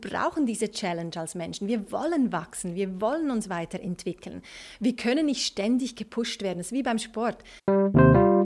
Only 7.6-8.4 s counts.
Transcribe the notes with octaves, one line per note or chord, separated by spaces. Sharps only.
G3
D#2 C3 C5
G3 F4